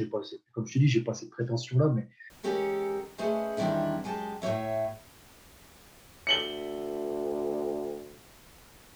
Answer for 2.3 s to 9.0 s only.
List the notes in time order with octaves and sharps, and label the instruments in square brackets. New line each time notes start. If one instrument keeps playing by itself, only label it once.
[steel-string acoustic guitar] E2 G#3 C#4 G4 A4 A#4
A3 C#4 G#4 B4 C5 D#5
E2 D#3 G3 C4 D4 E4
F#2 G#3 G4 A5
A2 A3 A#3 C#5 E5
[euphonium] D2 [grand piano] C#7 F#7 G7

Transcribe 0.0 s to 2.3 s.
J'ai pas, comme je te dis, j'ai pas cette prétention-là, mais,